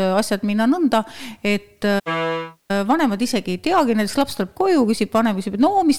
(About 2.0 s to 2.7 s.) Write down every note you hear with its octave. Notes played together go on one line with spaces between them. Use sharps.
E3